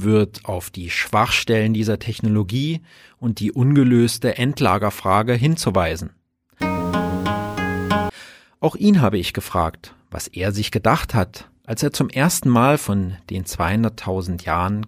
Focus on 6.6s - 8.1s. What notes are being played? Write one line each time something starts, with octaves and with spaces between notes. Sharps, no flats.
F#2 D#4
F2
F2 G#3
F#2
G#2 G#3
F#2 G#4
G#3